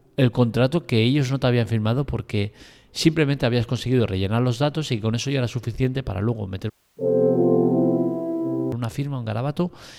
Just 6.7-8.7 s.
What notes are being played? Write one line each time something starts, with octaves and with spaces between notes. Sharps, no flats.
C3 F3 B3 A4 C5
F4 A4
E4
C3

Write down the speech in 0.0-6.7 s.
el contrato que ellos no te habían firmado porque Simplemente habías conseguido rellenar los datos y con eso ya era suficiente para luego meter